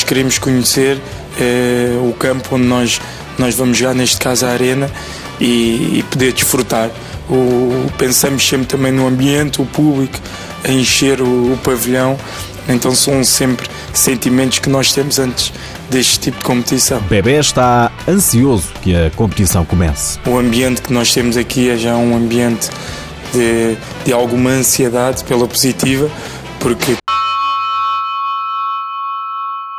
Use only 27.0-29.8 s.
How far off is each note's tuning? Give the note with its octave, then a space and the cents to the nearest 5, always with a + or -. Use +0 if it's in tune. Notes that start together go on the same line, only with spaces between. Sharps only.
C#6 -10 E6 +0